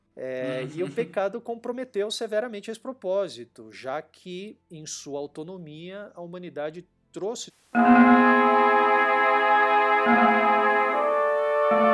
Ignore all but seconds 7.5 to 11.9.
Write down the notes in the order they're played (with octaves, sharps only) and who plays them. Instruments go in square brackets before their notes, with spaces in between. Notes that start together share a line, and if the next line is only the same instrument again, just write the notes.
[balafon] A#3 [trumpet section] C4 E4 G#4
[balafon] B3
A#3
A#3
A3
[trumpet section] F#4 A4 D5
[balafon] A3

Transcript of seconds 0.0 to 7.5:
É, uhum. E o pecado comprometeu severamente esse propósito, já que em sua autonomia a humanidade trouxe